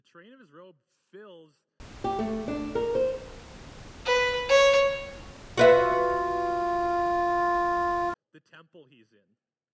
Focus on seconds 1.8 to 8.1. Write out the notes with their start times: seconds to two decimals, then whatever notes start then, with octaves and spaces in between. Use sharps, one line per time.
2.04 G4
2.19 A3
2.48 D4
2.75 A#4
2.95 C5
4.06 B4
4.49 C#5
5.57 F4 F#4 B4 E5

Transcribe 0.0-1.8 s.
The train of his robe fills